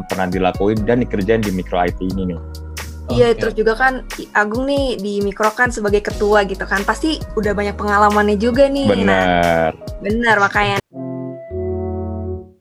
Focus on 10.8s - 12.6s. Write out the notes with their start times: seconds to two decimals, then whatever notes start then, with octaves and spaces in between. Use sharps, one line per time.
10.94 C3 F3 E5
11.51 F2 A2 F#3 F#4